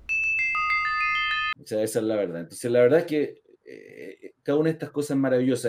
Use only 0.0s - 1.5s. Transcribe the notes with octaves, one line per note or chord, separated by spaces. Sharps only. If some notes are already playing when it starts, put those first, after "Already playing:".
E7
E7
C7
D#6
C7
A6
D#7
G7
A6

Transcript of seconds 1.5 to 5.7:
O sea, esa es la verdad. Entonces, la verdad es que eh, cada una de estas cosas es maravillosa.